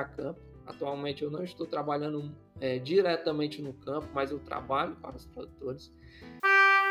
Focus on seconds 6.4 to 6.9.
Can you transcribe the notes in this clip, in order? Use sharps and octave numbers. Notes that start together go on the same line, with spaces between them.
G4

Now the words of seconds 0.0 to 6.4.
campo. Atualmente, eu não estou trabalhando é, diretamente no campo, mas eu trabalho para os produtores.